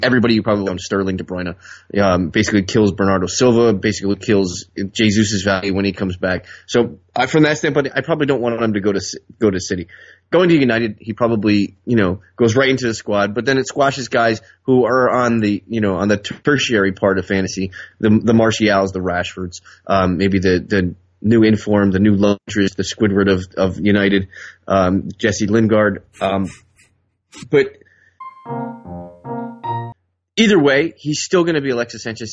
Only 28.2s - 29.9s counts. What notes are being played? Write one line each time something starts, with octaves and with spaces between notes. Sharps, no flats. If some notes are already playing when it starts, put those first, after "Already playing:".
Already playing: C6
C3 A#3
F2
C3 A#3
A#2 A#5